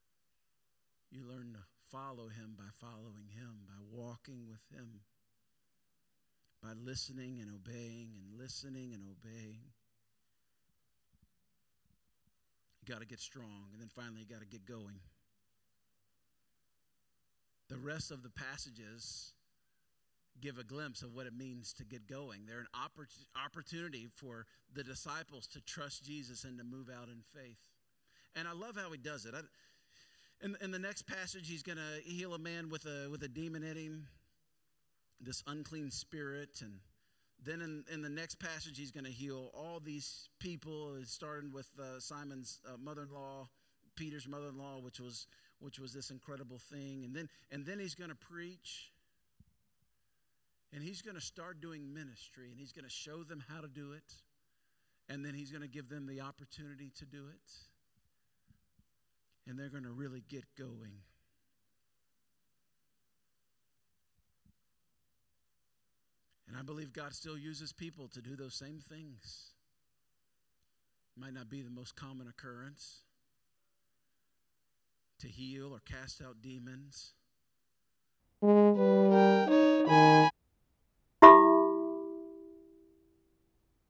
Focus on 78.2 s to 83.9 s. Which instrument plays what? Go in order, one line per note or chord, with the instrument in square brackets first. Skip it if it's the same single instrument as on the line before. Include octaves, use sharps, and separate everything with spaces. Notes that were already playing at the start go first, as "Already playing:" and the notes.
[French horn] G#3
[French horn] G3 [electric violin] B4
[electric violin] A#4 G5
D#4 C#5
[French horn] D#3 [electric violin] G#5 B5
[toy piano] E4 G4 E5 B5 D6